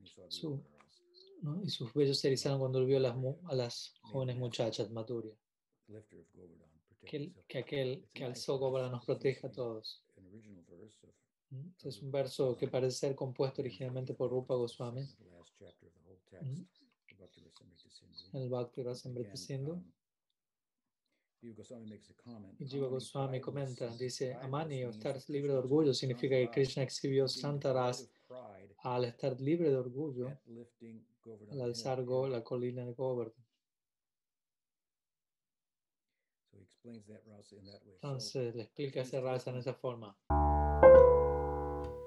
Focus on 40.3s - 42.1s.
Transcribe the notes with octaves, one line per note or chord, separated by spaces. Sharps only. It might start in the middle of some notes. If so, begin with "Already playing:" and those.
Already playing: D2
C5
B4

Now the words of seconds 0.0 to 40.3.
Su-. ¿no? y sus vellos se erizaron cuando vio a las, a las jóvenes muchachas, Madhurya. Que, que aquel que alzó. Govardhan nos proteja a todos. ¿Mm? Es un verso que parece ser compuesto originalmente por Rupa Goswami El Bhakti Rasamrita Sindhu. um. Y Jiva Goswami comenta, dice, Amani, estar libre de orgullo, significa que Krishna exhibió Santa Ras al estar libre de orgullo, al alzar Go- la colina de Govardhan. Entonces le explica esa he's raza en esa forma.